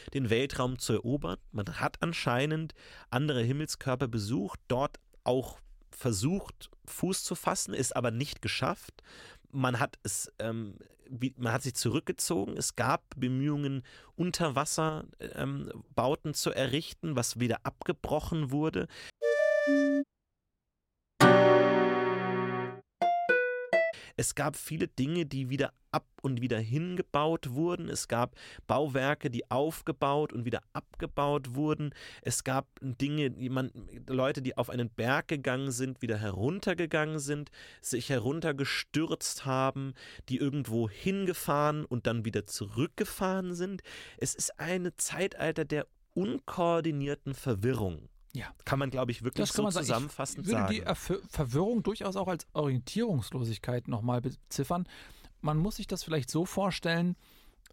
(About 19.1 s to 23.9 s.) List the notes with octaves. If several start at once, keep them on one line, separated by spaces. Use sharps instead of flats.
A#4 D5
D#5
C#4
B2 F#3 D4 F#4 G4
F5
B4
E5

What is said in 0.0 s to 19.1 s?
den Weltraum zu erobern. Man hat anscheinend andere Himmelskörper besucht, dort auch versucht, Fuß zu fassen, ist aber nicht geschafft. Man hat es, ähm, man hat sich zurückgezogen. Es gab Bemühungen, Unterwasserbauten ähm, zu errichten, was wieder abgebrochen wurde.